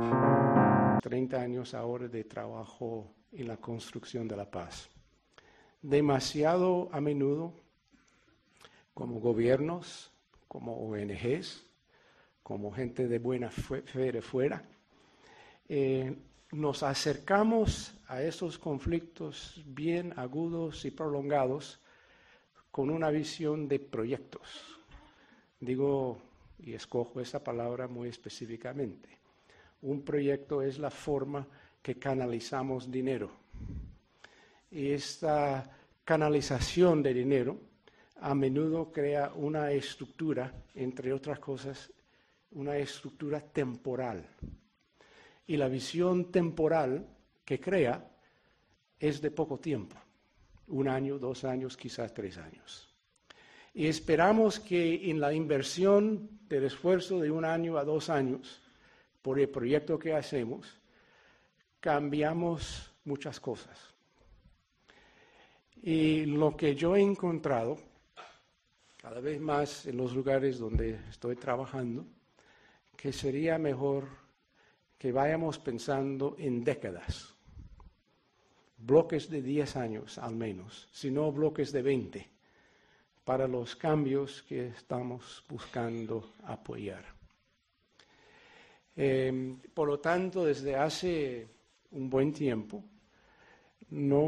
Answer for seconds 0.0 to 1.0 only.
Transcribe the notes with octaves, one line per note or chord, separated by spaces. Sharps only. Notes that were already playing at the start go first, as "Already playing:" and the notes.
Already playing: A#2
C3
A#2 C#3
G#2 C3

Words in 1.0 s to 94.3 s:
30 años ahora de trabajo en la construcción de la paz. Demasiado a menudo, como gobiernos, como ONGs, como gente de buena fe de fuera, eh, nos acercamos a esos conflictos bien agudos y prolongados con una visión de proyectos. Digo y escojo esa palabra muy específicamente. Un proyecto es la forma que canalizamos dinero. Esta canalización de dinero a menudo crea una estructura, entre otras cosas, una estructura temporal. Y la visión temporal que crea es de poco tiempo, un año, dos años, quizás tres años. Y esperamos que en la inversión del esfuerzo de un año a dos años por el proyecto que hacemos, cambiamos muchas cosas. Y lo que yo he encontrado, cada vez más en los lugares donde estoy trabajando, que sería mejor que vayamos pensando en décadas, bloques de 10 años al menos, si no bloques de 20, para los cambios que estamos buscando apoyar. Eh, por lo tanto, desde hace un buen tiempo, no